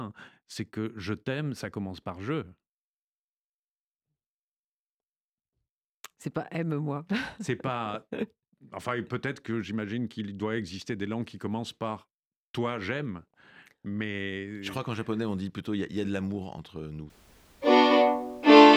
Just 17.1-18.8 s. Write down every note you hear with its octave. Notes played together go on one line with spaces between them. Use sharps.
B3 D4 F#4
A3 D4 F4 A4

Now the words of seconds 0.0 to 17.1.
hein, c'est que je t'aime, ça commence par je. C'est pas aime-moi. C'est pas. Enfin, peut-être que j'imagine qu'il doit exister des langues qui commencent par toi, j'aime. Mais je crois qu'en japonais on dit plutôt il y, a de l'amour entre nous.